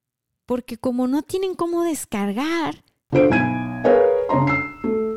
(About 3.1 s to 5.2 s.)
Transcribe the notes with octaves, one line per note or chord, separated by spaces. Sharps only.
D3 F4 C5 D7
B1 E4 G#5 G#6 D#7
G#4 A#4 B4 C#5 F5 G#5
C#3 D4 C#5 A#5 C6
E6 C7
A3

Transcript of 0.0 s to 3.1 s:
Porque como no tienen cómo descargar,